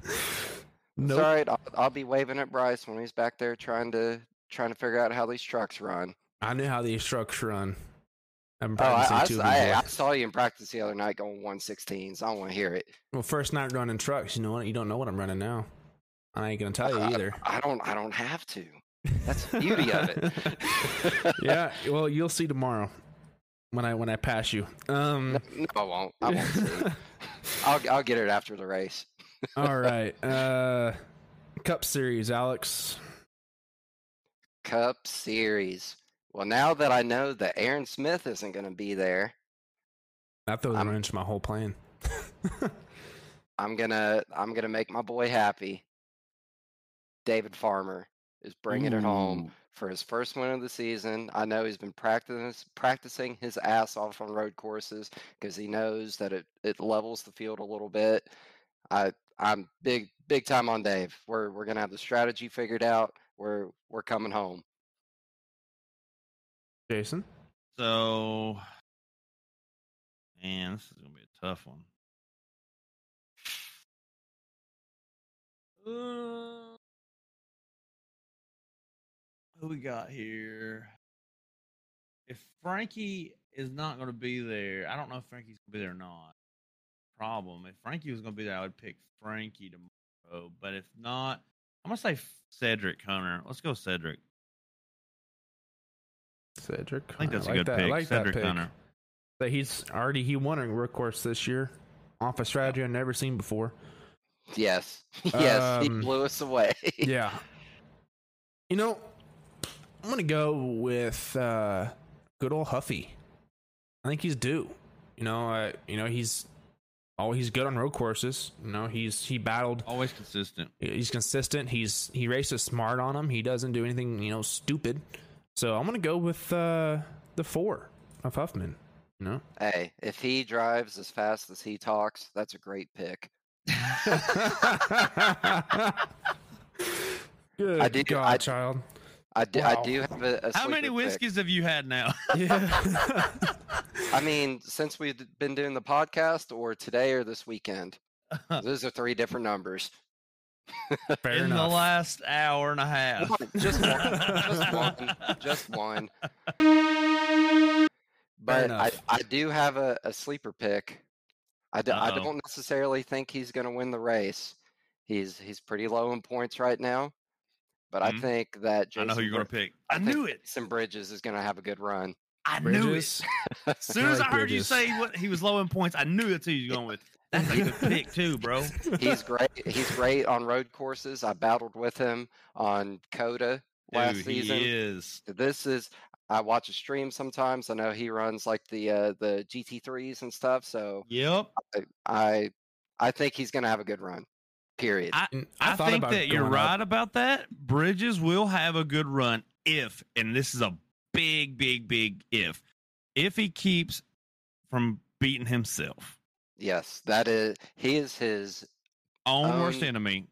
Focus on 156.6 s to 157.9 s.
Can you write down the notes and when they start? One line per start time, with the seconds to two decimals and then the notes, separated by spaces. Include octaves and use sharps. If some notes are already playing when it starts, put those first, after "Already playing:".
Already playing: D#4
157.07 D#4